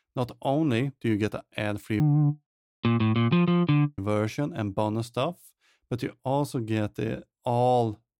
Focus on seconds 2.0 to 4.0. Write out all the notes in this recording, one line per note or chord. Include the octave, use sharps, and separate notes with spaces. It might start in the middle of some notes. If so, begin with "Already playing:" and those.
Already playing: D3
A#2
A2
A#2
F3
F3
D3